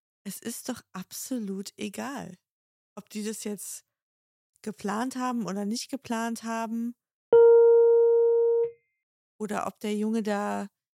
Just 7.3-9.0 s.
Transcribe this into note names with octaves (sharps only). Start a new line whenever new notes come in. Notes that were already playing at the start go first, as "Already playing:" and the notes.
A#4